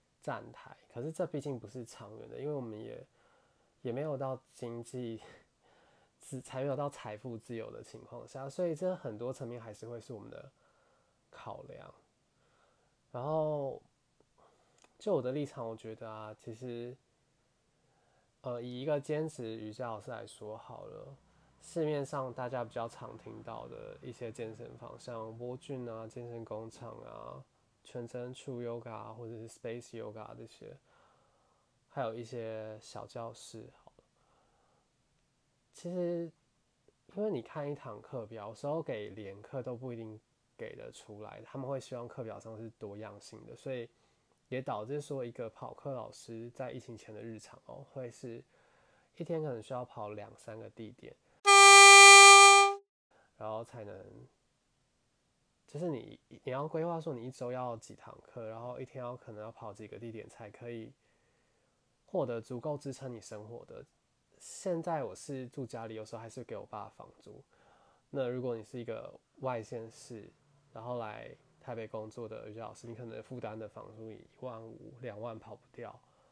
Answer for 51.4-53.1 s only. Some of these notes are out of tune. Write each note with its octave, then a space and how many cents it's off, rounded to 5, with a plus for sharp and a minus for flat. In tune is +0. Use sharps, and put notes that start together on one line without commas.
G4 +25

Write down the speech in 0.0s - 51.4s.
站台，可是这毕竟不是长远的，因为我们也也没有到经济自才没有到财富自由的情况下，所以这很多层面还是会是我们的考量。然后就我的立场，我觉得啊，其实呃，以一个兼职瑜伽老师来说好了。市面上大家比较常听到的一些健身房，像波俊啊、健身工厂啊、全真 True Yoga 或者是 Space Yoga 这些，还有一些小教室。其实因为你看一堂课表，有时候给连课都不一定给得出来，他们会希望课表上是多样性的，所以也导致说一个跑课老师在疫情前的日常哦，会是一天可能需要跑两三个地点。